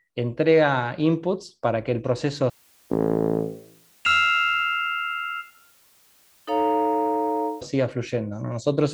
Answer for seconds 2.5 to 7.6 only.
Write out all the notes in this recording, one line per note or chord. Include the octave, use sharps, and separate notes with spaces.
A1
E6 F6 C7 E7 F7
D#4 A4 C#5 F5 A#5